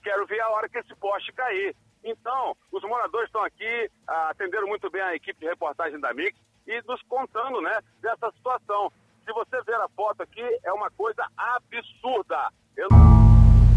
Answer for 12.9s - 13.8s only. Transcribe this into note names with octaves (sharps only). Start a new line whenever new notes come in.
G1 D#2 A2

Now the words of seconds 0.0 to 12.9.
quero ver a hora que esse poste cair. Então, os moradores estão aqui, ah, atenderam muito bem a equipe de reportagem da Mix e nos contando, né, dessa situação. Se você ver a foto aqui, é uma coisa absurda. Eu